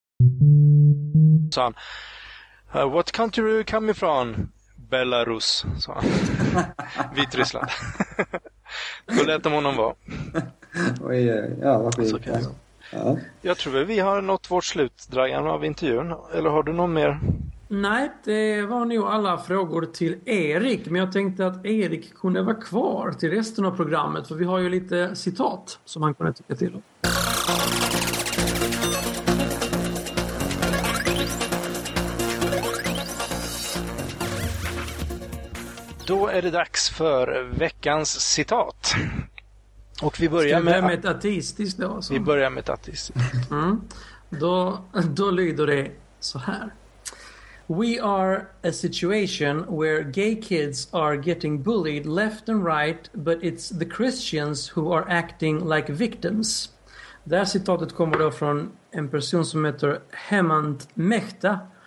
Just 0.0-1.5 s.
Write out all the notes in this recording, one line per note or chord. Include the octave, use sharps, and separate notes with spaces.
B2
D3
D#3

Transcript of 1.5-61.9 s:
sa han, "Uh, What country are you coming from? Belarus, sa han. Vitryssland. Då lät de honom vara. Oj, ja vad fint. Så kan det vara. Ja. Jag tror vi har nått vårt slut, Dragan, av intervjun. Eller har du någon mer? Nej, det var nog alla frågor till Erik. Men jag tänkte att Erik kunde vara kvar till resten av programmet. För vi har ju lite citat som han kunde tycka till om. Då är det dags för veckans citat. Och vi Ska börjar vi börja med med, ett ateistiskt då? Så? vi börjar med ett ateistiskt. Mm. Då, då lyder det så här. We are a situation where gay kids are getting bullied left and right but it's the Christians who are acting like victims. Det här citatet kommer då från en person som heter Hemant Mehta